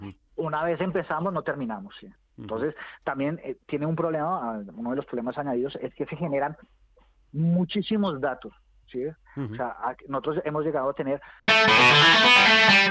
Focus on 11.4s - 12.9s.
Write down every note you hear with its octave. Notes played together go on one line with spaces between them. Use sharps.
A3
A2
B2
D3
E3
A3
B3
G3
A3
G3